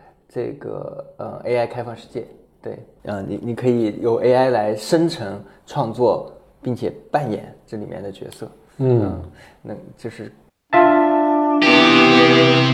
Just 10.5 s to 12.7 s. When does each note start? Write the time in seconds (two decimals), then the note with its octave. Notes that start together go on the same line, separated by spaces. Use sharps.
10.73 D4 F4 E5 A5
11.62 C3 E3 B3 G4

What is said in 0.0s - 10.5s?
这个呃 AI 开放世界。对，嗯，你你可以由 AI 来生成、创作，并且扮演这里面的角色。嗯，那就是